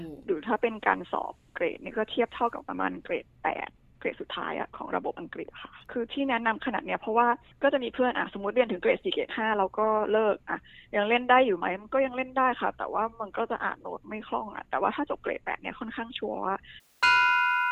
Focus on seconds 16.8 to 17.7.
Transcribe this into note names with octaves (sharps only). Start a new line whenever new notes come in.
B5 F6 F#6 C7 D#7 F7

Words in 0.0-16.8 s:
หรือถ้าเป็นการสอบเกรดนี่ก็เทียบเท่ากับประมาณเกรดแปดเกรดสุดท้ายอะของระบบอังกฤษค่ะ คือที่แนะนำขนาดเนี้ยเพราะว่าก็จะมีเพื่อนอะสมมติเรียนถึงเกรดสี่เกรดห้าเราก็เลิกอะยังเล่นได้อยู่ไหมมันก็ยังเล่นได้ค่ะ แต่ว่ามันก็จะอ่านโน้ตไม่คล่องอะแต่ว่าถ้าจบเกรดแปดเนี้ยค่อนข้างชัวร์ว่า